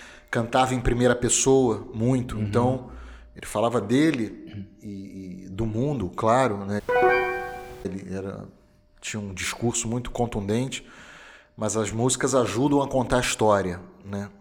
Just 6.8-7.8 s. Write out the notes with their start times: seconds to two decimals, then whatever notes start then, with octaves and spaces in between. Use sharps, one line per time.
6.89 B4
6.96 F#5
7.02 F#4
7.09 G5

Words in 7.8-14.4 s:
Ele era, tinha um discurso muito contundente, mas as músicas ajudam a contar a história, né?